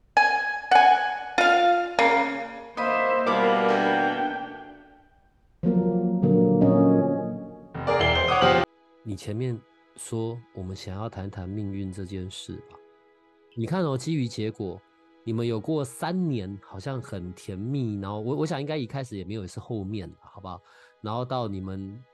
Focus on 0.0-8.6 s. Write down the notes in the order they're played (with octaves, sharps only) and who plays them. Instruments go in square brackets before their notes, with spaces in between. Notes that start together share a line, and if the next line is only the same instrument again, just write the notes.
[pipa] G#5
F#5 G#5
F4 F5
C#3 A#3
[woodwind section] A#3 [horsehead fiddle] C5 E5 [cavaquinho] D#5 B5
[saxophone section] B2 A#3 [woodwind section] G3 A#4 [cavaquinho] E4 B5 D6 [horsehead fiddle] F5
[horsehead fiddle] D4 G5 [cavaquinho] A4 E5 G#5
[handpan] F3 F#3 A#3 A#4
A#2 D3 F#3 A#3
A#2 C#4 C#5 D#5
[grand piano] F1
G#4 A#4 D5
E1 E4 C7 G7
C5
C#5 F#5 D6 D#6
F#1 F3 F4 G4 F5 F#7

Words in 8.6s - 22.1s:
你前面说我们想要谈谈命运这件事吧？你看哦，基于结果，你们有过三年，好像很甜蜜，然后我我想应该一开始也没有是后面，好不好？然后到你们。